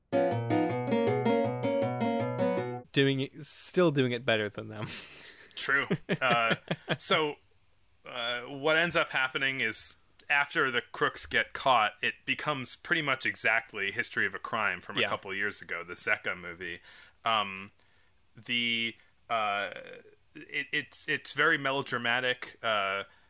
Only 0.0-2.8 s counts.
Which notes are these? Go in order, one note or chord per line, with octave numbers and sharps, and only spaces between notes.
F3 B3 C#4
A#2
F3 B3 D#4
B2
A#3 C#4
B2 G#4
A#3 C#4 A#4
B2
A#3 C#4
B2
A#3 C#4
B2
F#3 B3
B2 F#4